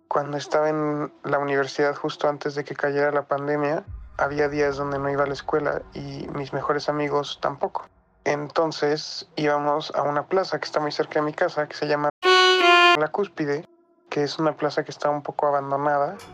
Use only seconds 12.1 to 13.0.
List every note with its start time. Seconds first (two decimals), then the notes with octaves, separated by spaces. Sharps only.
12.24 F#4
12.63 F4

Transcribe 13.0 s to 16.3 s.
La Cúspide, que es una plaza que está un poco abandonada.